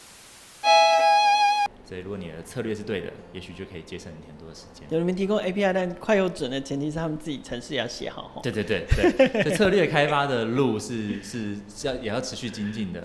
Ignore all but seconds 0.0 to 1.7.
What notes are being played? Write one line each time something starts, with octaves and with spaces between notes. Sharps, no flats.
E5 G#5
G#5